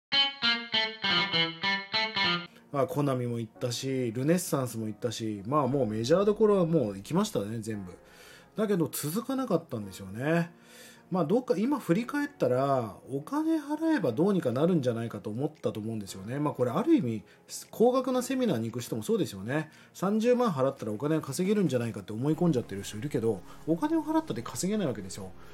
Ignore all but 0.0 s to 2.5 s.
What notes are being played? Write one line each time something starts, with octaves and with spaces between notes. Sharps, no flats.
C#4
A#3
A3
G3
F3
G3
E3
G3
A3
G3
F3